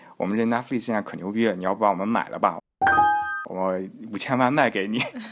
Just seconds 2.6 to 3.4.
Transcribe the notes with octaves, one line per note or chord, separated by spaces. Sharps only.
G5
G6
D#6
G#5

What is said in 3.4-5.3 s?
我五千万卖给你。”